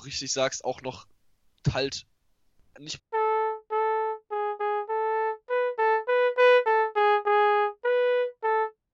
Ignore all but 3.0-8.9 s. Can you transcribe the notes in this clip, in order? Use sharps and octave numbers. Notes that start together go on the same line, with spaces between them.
A4
A4
G#4
G#4
A4
B4
A4
B4
B4
A4
G#4
G#4
B4
A4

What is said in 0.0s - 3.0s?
richtig sagst, auch noch halt nicht